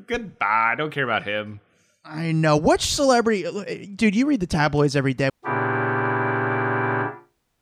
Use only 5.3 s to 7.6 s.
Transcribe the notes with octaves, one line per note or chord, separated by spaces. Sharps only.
A#2 C#3 B3 D4 E4 G4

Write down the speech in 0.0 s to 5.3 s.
Goodbye. I don't care about him. I know. Which celebrity, uh, dude? You read the tabloids every day.